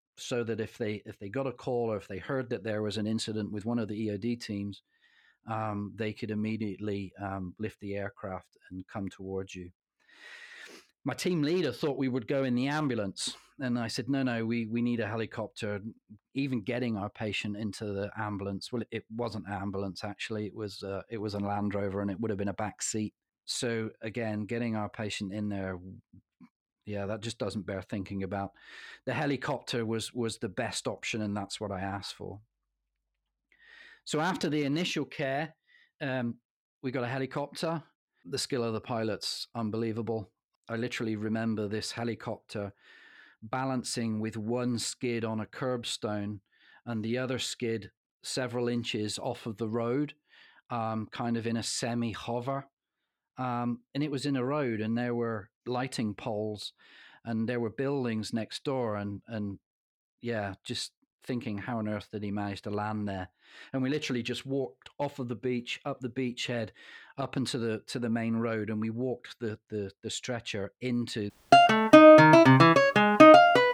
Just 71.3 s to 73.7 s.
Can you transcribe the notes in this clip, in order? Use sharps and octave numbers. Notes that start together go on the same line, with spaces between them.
F5
A3
D#4
D#3
E4
C3
E3
C#5
G#3
D#4
F5
B4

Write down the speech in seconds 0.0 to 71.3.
so that if they if they got a call or if they heard that there was an incident with one of the EOD teams, um, they could immediately um, lift the aircraft and come towards you. My team leader thought we would go in the ambulance, and I said, "No, no, we we need a helicopter." Even getting our patient into the ambulance, well, it wasn't an ambulance actually; it was uh, it was a Land Rover, and it would have been a back seat. So again, getting our patient in there yeah, that just doesn't bear thinking about. The helicopter was was the best option, and that's what I asked for. So after the initial care, um, we got a helicopter. The skill of the pilots, unbelievable. I literally remember this helicopter balancing with one skid on a curbstone and the other skid several inches off of the road, um, kind of in a semi hover. Um, and it was in a road, and there were lighting poles, and there were buildings next door, and and yeah, just thinking, how on earth did he manage to land there? And we literally just walked off of the beach, up the beachhead, up into the to the main road, and we walked the the, the stretcher into